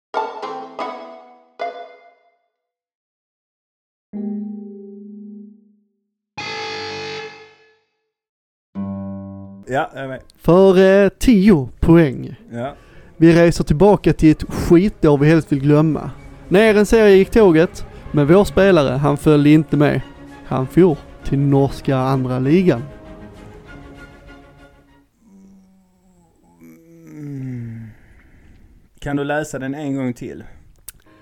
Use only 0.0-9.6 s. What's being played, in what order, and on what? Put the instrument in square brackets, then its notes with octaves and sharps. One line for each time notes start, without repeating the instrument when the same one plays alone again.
[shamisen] A#4 F#5 A5
E3 A3 C4
B3 E4 F#5
B4 F5
[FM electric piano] G#3 A#3 G4
[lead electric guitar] A4 G#5
[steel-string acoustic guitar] G2